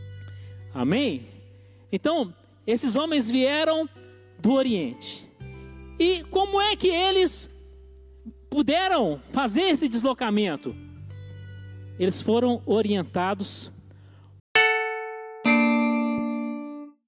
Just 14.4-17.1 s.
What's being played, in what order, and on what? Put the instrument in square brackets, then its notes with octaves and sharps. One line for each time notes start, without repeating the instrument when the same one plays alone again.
[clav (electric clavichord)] A4 F#5
[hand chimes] A#3 C7 D7 [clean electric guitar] D4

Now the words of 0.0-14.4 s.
Amém? Então, esses homens vieram do Oriente e como é que eles puderam fazer esse deslocamento? Eles foram orientados